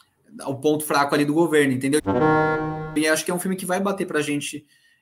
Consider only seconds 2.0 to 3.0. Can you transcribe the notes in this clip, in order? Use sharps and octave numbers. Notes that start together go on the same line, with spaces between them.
G2
B2
D#3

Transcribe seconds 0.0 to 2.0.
o ponto fraco ali do governo, entendeu?